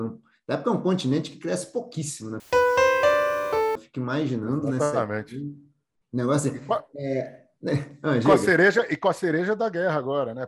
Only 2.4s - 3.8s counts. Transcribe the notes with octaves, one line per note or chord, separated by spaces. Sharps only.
B4
C5
D5
A4